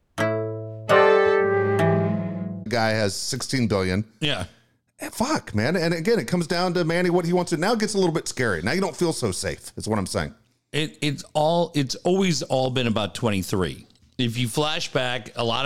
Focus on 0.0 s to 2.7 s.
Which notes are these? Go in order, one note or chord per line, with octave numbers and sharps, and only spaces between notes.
A2 E4
G3 G4 A4 C5 D5 D#5 F#5
G#2 F#3 G#3
E3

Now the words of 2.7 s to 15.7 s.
guy has sixteen billion. Yeah. Eh, Fuck, man. And again, it comes down to Manny what he wants to. Now it gets a little bit scary. Now you don't feel so safe. Is what I'm saying. It, it's all it's always all been about 23 if you flash back a lot